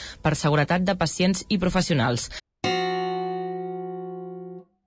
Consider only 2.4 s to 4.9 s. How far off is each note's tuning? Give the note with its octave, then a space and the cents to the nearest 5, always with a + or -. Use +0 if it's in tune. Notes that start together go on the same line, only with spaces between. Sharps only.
F3 +0 F#4 +0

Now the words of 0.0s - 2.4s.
per seguretat de pacients i professionals.